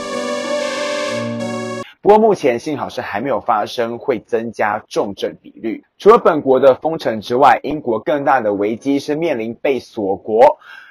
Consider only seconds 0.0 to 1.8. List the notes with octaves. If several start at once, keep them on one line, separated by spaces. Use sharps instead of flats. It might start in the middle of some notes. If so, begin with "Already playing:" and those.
Already playing: G3 B3 D4 C#5 D5
B3 C#5
D4
C5
D4
A#2 C#5
F#3 C#5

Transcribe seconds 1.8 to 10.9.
不过目前幸好是还没有发生会增加重症比率。除了本国的封城之外，英国更大的危机是面临被锁国。